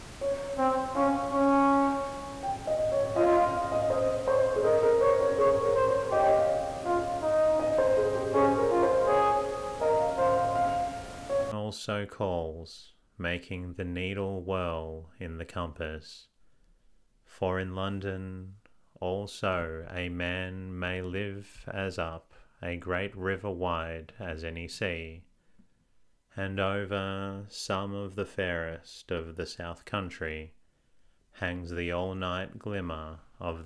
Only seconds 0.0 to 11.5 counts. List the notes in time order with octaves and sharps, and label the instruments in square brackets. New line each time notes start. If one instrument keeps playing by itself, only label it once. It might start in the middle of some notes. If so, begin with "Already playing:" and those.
[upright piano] C#5
[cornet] C4
[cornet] C#4 [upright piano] F5
[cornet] C#4
[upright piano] G5
D#5
C#5
[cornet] F4 [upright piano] D#5
[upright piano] F5
F5
D#5
[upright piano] C5 [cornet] D#5
[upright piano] C5 [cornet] C#5
[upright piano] G#4
[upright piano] A#4 [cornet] D#5
[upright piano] A#4
[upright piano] C5 [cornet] C#5
[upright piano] C#5
[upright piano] G#4 [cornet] C#5
[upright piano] A#4
[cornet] C5
[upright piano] C#5
[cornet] G4 [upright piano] D#5
[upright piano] C#5
D#5
F5
[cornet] F4 [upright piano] F5
[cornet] D#4
[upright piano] D#5
C5
G#4
G4
[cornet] C#4 [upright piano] G#4
[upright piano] A#4
[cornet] F4
[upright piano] C5
[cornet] G#4 [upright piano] C#5
[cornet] A#4 [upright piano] D#5
[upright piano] F5
[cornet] C5 [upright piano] F5
[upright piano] F5
F5
C#5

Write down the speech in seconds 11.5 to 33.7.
also calls, making the needle whirl in the compass. For in London also a man may live as up a great river wide as any sea and over some of the fairest of the south country hangs the all-night glimmer of